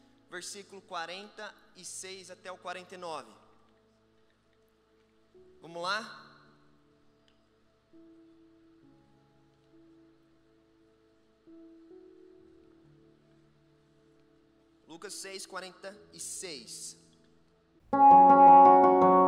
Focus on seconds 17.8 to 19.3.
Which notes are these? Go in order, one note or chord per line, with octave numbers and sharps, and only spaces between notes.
C#4
F#3
C#4
F#3
F#4
F#4
F#3